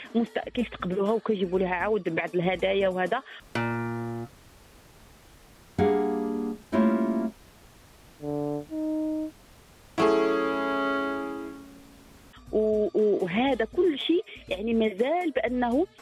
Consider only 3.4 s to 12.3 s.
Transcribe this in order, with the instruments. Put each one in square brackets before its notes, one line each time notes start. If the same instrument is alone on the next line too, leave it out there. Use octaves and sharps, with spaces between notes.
[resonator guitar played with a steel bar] A#2
[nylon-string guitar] G3 A#3 D4 G#4 F5 F#5
G3 A3 A#3 C#4 E4 F4
[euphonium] D3
D#4
[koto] F#3 A3 [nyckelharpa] C#4 [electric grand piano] E4 G#4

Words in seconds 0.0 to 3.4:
مست... كيستقبلوها وكيجيبوا لها عاود بعض الهدايا وهذا.